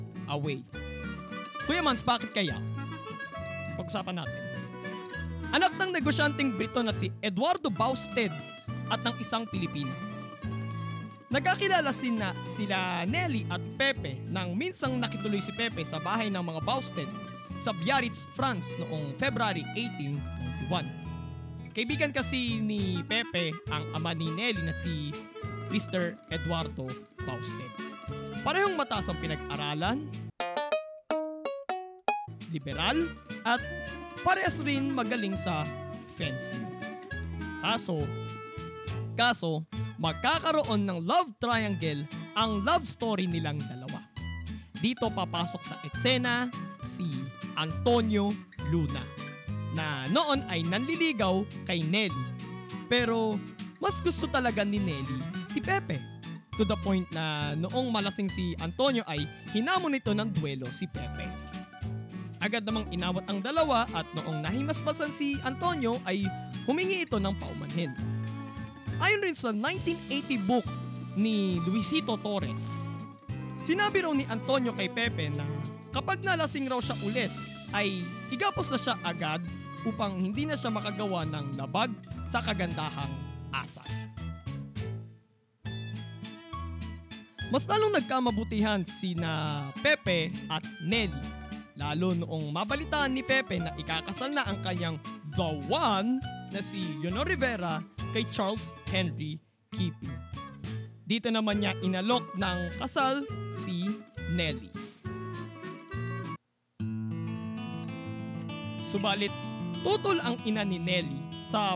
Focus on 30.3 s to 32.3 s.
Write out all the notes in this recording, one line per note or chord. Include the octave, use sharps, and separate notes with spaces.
F3
D4
D#5
D#4
C#5
F#4
G#5